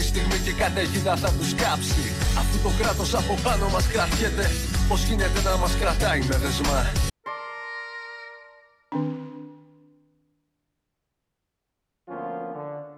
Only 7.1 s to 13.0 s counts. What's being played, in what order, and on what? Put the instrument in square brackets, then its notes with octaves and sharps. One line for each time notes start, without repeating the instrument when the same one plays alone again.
[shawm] A#4 [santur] D5 A5 C6
[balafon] D#3 C4 D4
[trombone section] D2 F3 A#3 B3 C#4 F4
D3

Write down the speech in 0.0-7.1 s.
Η στιγμή και η καταιγίδα θα τους κάψει. Αφού το κράτος από πάνω μας κρατιέται, πώς γίνεται να μας κρατάει με δεσμά;